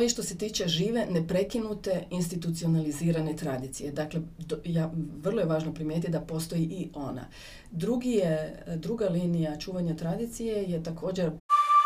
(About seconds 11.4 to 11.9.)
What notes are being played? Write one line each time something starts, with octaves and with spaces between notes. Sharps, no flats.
D6